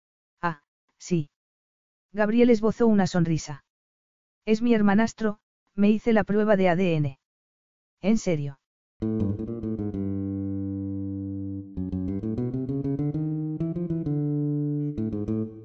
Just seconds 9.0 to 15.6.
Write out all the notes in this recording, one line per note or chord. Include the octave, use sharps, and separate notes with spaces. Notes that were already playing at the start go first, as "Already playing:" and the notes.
A2
G2
G#2
A2
A#2
A2
G#2
G2
F#2
F#2
G2
A2
B2
C3
C#3
C#3
D3
D#3
E3
F3
E3
D3
A2
G#2
A2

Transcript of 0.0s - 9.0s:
Ah, sí. Gabriel esbozó una sonrisa. Es mi hermanastro, me hice la prueba de ADN. ¿En serio?